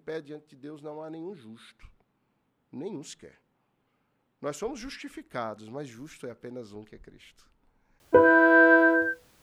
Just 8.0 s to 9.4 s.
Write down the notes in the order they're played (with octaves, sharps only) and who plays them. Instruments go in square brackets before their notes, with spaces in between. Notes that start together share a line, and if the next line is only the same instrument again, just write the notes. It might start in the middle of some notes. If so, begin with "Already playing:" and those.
[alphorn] E4 [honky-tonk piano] B4 [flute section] G6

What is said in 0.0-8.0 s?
pé diante de Deus, não há nenhum justo. Nenhum sequer. Nós somos justificados, mas justo é apenas um que é Cristo.